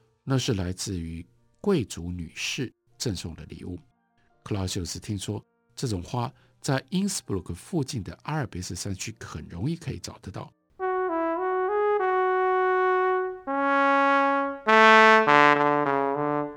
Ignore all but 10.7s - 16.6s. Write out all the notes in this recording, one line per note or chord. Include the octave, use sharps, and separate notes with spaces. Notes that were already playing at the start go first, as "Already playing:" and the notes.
F#4
E4
F#4
G#4
F#4
C#4
A3
D3
D3
C#3
D3